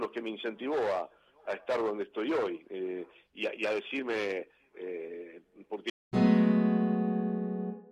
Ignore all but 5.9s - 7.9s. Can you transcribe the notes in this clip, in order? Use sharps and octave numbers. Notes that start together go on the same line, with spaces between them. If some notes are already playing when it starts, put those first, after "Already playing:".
F#3 G#3 A3 B3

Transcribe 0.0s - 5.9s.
los que me incentivó a, estar donde estoy hoy eh, y, a, decirme, eh, porque